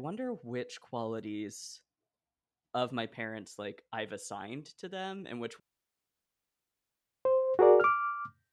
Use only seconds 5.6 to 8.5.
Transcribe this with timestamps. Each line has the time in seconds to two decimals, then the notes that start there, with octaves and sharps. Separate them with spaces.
7.25 C5
7.59 F#4 G#4 A#4 D5
7.80 D6 F6